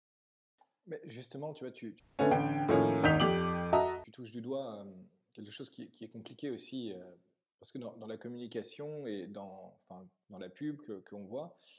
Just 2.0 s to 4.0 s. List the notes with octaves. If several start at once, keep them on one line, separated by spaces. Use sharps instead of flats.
D3 A3 B3 C#4
A1 D3 G5
A2 D#3 F3 A#3 C#4
G#1 D#2 D#4 G6 B6 F7
F2 G4 D6 F#7
F#4 D#5 E5 A5 A#5